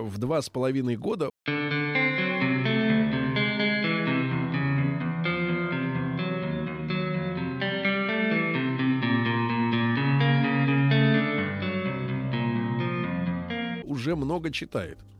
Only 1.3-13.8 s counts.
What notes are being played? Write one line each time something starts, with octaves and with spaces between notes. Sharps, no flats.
D3
D3
C4
F#3
C3
A3
D2
C3
G#3
G#3
E3
C3
E2
C#3
E2
E2
F3
E2
C3
E2
F#3
D#2
D#2
F#3
F2
C3
G3
G3
A3
E3
C3
C3
A#2
A#2
A#2
A#2
C#3
A#3
C#3
C#3
A3
D3
G2
F#3
C2
C2
A#2
C2
F3
F2
F2
A#3